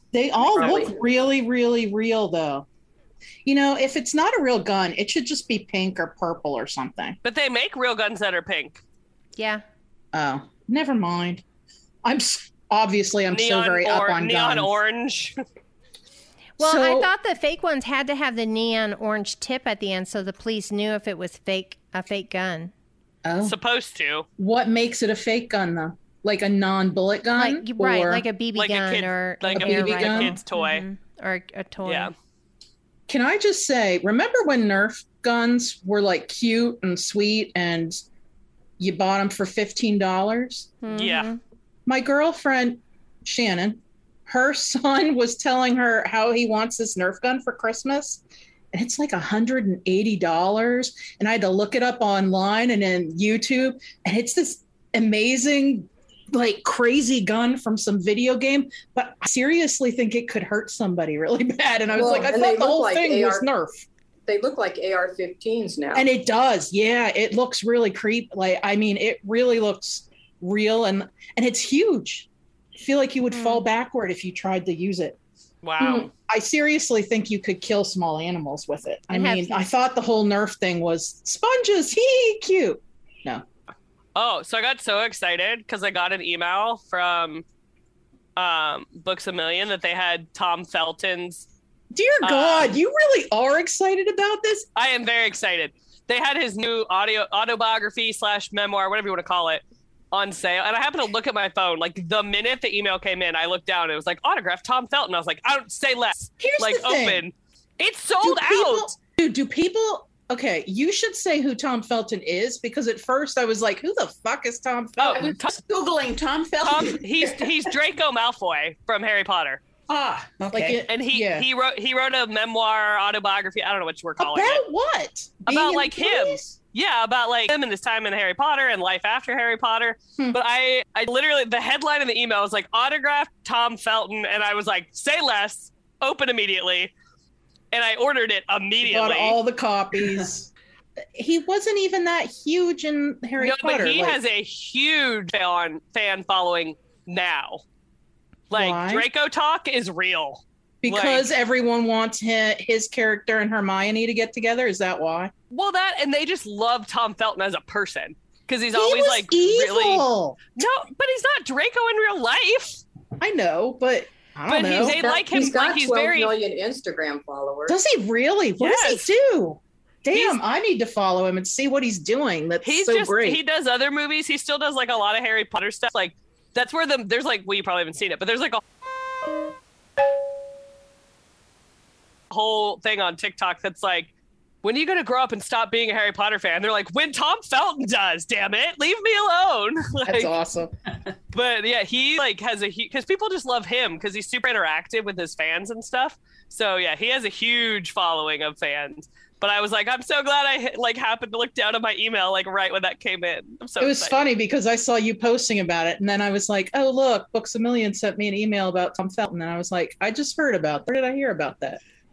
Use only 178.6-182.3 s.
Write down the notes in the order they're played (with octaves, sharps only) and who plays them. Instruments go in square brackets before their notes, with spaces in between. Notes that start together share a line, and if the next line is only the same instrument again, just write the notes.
[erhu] C5
[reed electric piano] D#4 D5 D#5
[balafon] C#5 G#5